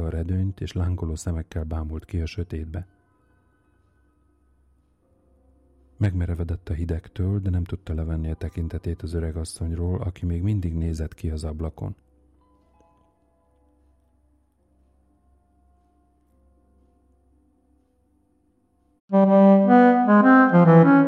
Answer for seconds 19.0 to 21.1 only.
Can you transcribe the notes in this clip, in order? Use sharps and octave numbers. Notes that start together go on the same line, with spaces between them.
G3
G3
B3
G#3
C4
F3
E3
C#4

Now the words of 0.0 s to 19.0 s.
a redőnyt, és lángoló szemekkel bámult ki a sötétbe. Megmerevedett a hidegtől, de nem tudta levenni a tekintetét az öregasszonyról, aki még mindig nézett ki az ablakon.